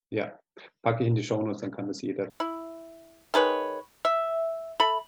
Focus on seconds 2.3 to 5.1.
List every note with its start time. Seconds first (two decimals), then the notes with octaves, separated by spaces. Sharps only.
2.40 E4
3.34 D#3 G#3 B4 C#5
4.05 E5
4.80 A4 E5 B5